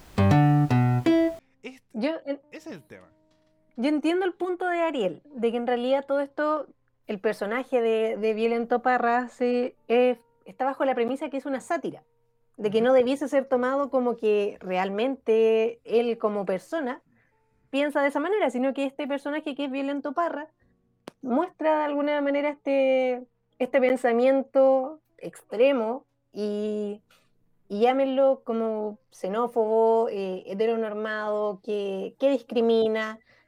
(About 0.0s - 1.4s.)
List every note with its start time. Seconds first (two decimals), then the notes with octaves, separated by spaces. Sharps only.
0.18 G2
0.31 D3
0.70 B2
1.06 E4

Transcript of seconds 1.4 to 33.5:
Este, yo, ese es el tema. Yo entiendo el punto de Ariel, de que en realidad todo esto, el personaje de, de Violento Parra se, está bajo la premisa que es una sátira, de que no debiese ser tomado como que realmente él como persona piensa de esa manera, sino que este personaje que es Violento Parra muestra de alguna manera este, este pensamiento extremo y y llámenlo como xenófobo, eh, heteronormado, que, que, discrimina,